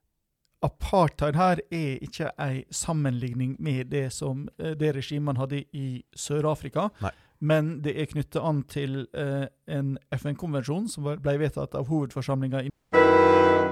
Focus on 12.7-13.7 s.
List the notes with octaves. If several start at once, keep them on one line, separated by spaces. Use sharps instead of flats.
F#2 D#3 E4 B4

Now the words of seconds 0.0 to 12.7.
Apartheid her er ikke en sammenligning med det som eh, det regimet man hadde i Sør-Afrika, men det er knyttet an til eh, en FN-konvensjon som ble vedtatt av hovedforsamlinga i